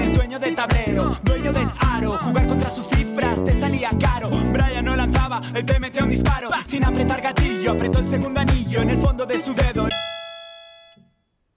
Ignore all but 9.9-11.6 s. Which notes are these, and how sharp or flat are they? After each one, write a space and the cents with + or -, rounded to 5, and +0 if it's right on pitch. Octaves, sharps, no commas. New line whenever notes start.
E5 +25 G#5 +40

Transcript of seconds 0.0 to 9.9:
es dueño del tablero Dueño del aro. Jugar contra sus cifras te salía caro. Brian no lanzaba, él te metía un disparo. Sin apretar gatillo, apretó el segundo anillo En el fondo de su dedo.